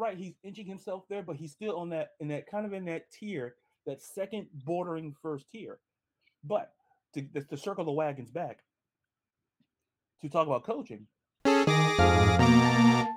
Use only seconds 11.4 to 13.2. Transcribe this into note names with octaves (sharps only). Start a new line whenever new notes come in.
C#4 G#4 A4
D#3 G#4 D6 A#6
F2 G#2 F5
B2 A#3 A#5 D6
A5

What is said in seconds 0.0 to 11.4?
right. He's inching himself there, but he's still on that in that kind of in that tier, that second bordering first tier. But to, to circle the wagons back to talk about coaching,